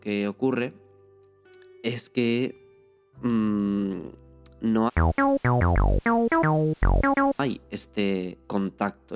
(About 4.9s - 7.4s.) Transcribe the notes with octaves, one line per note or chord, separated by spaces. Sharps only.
E2
C#4
B2
F2
G1
A#3
E4
D#3
F#1
C#4
C#4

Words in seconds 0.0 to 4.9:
que ocurre es que mm, no